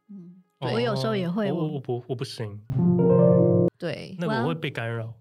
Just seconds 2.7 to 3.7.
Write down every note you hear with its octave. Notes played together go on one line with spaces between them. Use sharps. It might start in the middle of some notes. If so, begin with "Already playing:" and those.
Already playing: C3
F3
C3 A#4
C5
F3 D5
F4
F3 D#4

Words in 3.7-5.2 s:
对，那个我会被干扰。